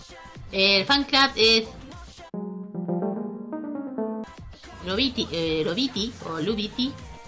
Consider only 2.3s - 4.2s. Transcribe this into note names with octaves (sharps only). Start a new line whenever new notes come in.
F#3 G#3
F3 G3
F3 G3
G3 A3
G#3 A#3
D#4
D4
C#4
C4
A3 B3